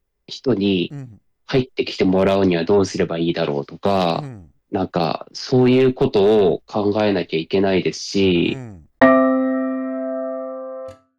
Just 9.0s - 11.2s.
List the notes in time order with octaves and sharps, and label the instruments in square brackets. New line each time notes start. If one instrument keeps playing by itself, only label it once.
[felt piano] C4 E5 D6 A#6